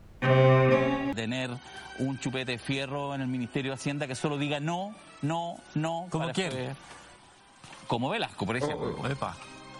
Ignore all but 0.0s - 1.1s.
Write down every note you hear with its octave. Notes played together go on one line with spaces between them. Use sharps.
C3
C#4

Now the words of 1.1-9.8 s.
tener un chupete de fierro en el Ministerio de Hacienda que solo diga no, no, no. ¿Como quién? Como Velasco, por ejemplo. Oh,